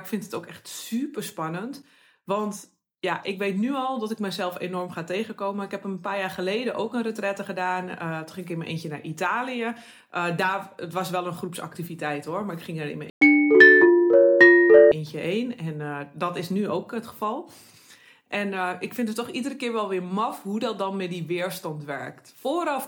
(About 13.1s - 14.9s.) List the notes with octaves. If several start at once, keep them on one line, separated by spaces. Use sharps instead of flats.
D4 C#7
F#4 A4
A6
F4
A#4 C#5
F4 A#6
A4 D5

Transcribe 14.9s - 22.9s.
eentje heen. En uh, dat is nu ook het geval. En ik vind het toch iedere keer wel weer maf hoe dat dan met die weerstand werkt. Vooraf